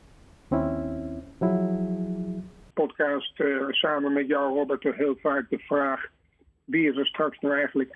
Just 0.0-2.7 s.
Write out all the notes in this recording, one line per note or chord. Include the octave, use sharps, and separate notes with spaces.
D#2 C4 C#4 E4
F3 F#3 E4 G#4